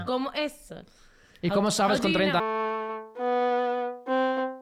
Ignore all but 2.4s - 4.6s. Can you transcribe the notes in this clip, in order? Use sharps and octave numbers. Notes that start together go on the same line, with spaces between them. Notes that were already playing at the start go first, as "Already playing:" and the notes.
Already playing: A3
B3
C4